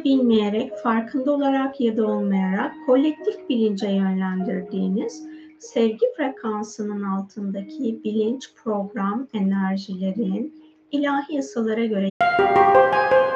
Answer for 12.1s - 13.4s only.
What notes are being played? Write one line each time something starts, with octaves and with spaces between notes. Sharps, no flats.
F5
G4
G4
C5
G#5
C5